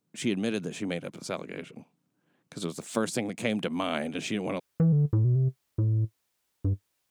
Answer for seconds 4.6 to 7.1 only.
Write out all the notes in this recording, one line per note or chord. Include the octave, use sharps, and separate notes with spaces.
E3
D3
A2
B2
C3
A2
G2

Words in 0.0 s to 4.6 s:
she admitted that she made up this allegation because it was the first thing that came to mind, and she didn't want to